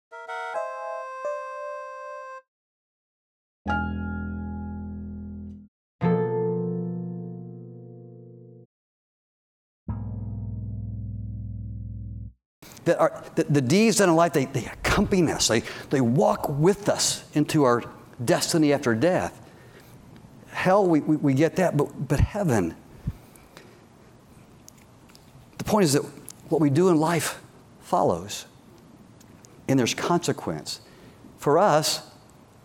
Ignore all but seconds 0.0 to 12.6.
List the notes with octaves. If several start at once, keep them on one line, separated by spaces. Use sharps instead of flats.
A#4 E5
A#4 E5 F#5
C5 D#5 E5 G#5
D5
E1 G#5 F6
B2 F3 A#3 A4
B1 G#2 A#3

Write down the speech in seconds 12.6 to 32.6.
That are, the, the deeds in life, they, they accompany us. They, they walk with us into our destiny after death. Hell, we, we, we get that, but, but heaven. The point is that what we do in life follows and there's consequence. For us,